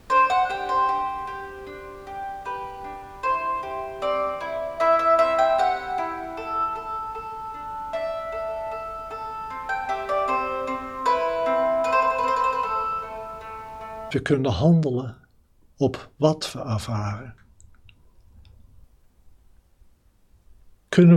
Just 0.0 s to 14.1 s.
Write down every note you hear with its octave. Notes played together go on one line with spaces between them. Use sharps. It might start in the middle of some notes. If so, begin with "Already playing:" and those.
D4 C5
F#5
G4 G5
C5
G4
G4
D4
G4
G4 B4
D4
E4 C5
G4
C4 D5
E4
E4 E5
E5
C4 E5
G5
G4 F#5
E4
A4
A4
A4
D4
D4 E5
A4
A4
A4
C4
G5
G4 E5
D5
C4 C5
C4
E4 B4
C4
C4 B4
C5
B4
C5
B4
C4 C5
B4
C5
B4
A3 A4
A3
A3
A3